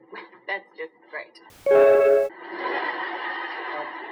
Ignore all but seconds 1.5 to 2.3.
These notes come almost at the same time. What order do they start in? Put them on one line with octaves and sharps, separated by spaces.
C#5 G#4 E5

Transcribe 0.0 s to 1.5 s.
That's just great.